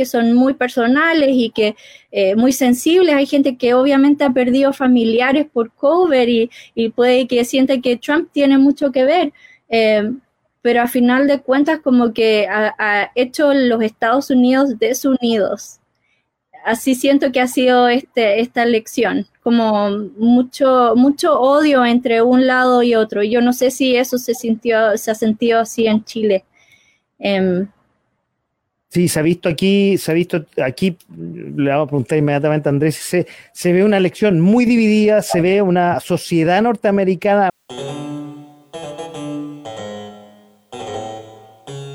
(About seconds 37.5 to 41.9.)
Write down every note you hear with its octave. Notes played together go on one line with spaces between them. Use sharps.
B2
C#3
D3
E3
D3
E3
D3
A2
G#2
B2
A2
G#2
A2
C#3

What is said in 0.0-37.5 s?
son muy personales y que eh, muy sensibles. Hay gente que obviamente ha perdido familiares por cover y, puede que siente que Trump tiene mucho que ver. Eh, pero a final de cuentas como que ha, hecho los Estados Unidos desunidos. Así siento que ha sido este, esta elección, como mucho, mucho odio entre un lado y otro. Yo no sé si eso se sintió, se ha sentido así en Chile. Em, sí, se ha visto aquí, se ha visto aquí, le vamos a preguntar inmediatamente a Andrés, se, se ve una elección muy dividida, se ve una sociedad norteamericana